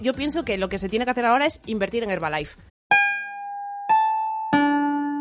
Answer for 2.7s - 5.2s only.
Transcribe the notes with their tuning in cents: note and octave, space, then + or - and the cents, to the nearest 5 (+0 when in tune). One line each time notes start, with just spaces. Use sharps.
G#5 -45
A5 -5
D4 -25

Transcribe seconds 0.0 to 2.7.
eh, yo pienso que lo que se tiene que hacer ahora es invertir en Herbalife.